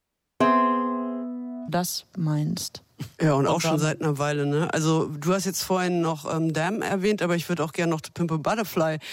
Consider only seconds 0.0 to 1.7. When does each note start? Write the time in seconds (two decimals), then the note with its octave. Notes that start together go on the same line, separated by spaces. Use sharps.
0.40 B3 C4 G#4 C5 E5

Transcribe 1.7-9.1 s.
das meinst. Ja, und auch schon seit einer Weile, ne? Also du hast jetzt vorhin noch ähm, Damn erwähnt, aber ich würde auch gerne noch The Pimp a Butterfly